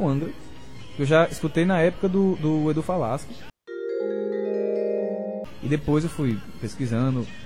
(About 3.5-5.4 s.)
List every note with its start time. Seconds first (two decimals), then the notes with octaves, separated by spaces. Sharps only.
3.67 F4 G4 A#4
3.89 G#4 C5
4.00 G#3
4.10 G#4
4.32 G#3 G4 A#4
4.45 D#5
4.54 A#4 D5
4.65 G#3
4.76 C5 D#5
4.98 G3